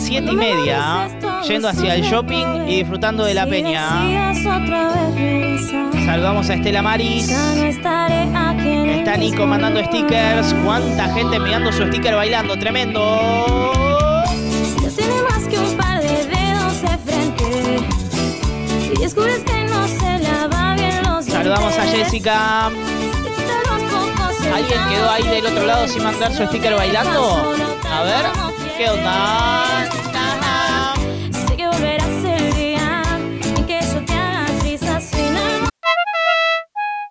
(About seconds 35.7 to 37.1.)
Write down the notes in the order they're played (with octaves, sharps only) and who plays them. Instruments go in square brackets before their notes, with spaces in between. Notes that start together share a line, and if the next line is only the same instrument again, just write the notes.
[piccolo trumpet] E5 [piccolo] C6
[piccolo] F5
G#5
[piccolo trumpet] E5
[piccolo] F5
G#5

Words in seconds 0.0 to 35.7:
7 y media, yendo hacia el shopping y disfrutando de la peña. Saludamos a Estela Maris. Está Nico mandando stickers. ¿Cuánta gente mirando su sticker bailando? Tremendo. Ya tiene más que un par de dedos de frente. Si descubres que no se lava bien los Saludamos a Jessica. ¿Alguien quedó ahí del otro lado sin mandar su sticker bailando? A ver, ¿qué onda?